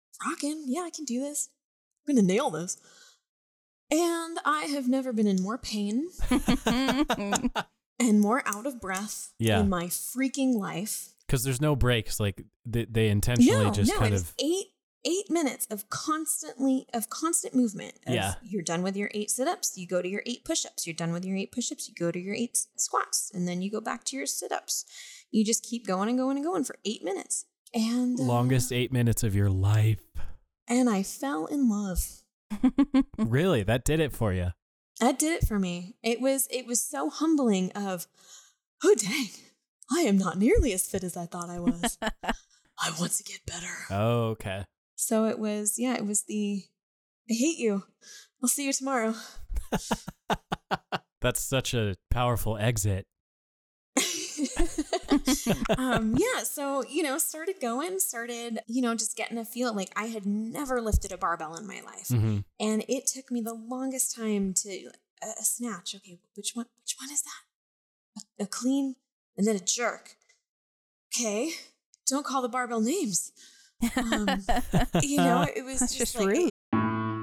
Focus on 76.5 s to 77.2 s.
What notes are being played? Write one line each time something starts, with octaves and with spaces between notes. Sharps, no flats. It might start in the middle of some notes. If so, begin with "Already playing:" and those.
A2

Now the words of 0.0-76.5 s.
rocking. Yeah, I can do this. I'm going to nail this. And I have never been in more pain and more out of breath Yeah. in my freaking life. Because there's no breaks. Like they, they intentionally no, just no, kind of. eight eight minutes of constantly of constant movement. of Yeah. you're done with your eight sit-ups, you go to your eight push-ups. You're done with your eight push-ups, you go to your eight squats, and then you go back to your sit-ups. You just keep going and going and going for eight minutes. And uh, Longest eight minutes of your life. and I fell in love. really? That did it for you. that did it for me it was it was so humbling of oh dang i am not nearly as fit as i thought i was i want to get better Oh, okay. So it was yeah it was the i hate you. I'll see you tomorrow. That's such a powerful exit. um yeah so you know started going started you know just getting a feel like i had never lifted a barbell in my life. Hmm and it took me the longest time to a, a snatch okay which one which one is that? A, a clean and then a jerk. Okay don't call the barbell names um, you know it was just, just like it- rude.